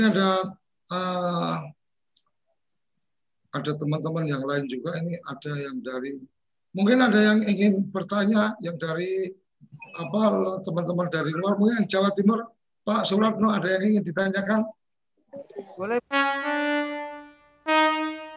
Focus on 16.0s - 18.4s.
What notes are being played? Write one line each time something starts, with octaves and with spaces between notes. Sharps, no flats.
C#4
D4
D#4